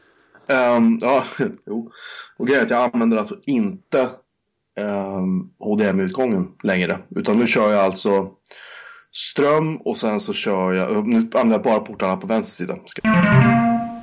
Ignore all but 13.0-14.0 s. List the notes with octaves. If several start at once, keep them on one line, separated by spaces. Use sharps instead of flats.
A3
F3
G#3
C3
A#3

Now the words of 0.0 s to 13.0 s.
Ehm, ja, jo. Och grejen är att jag använder alltså inte um, HDMI-utgången längre. Utan nu kör jag alltså ström och sen så kör jag, nu använder jag bara portarna på vänster sida ska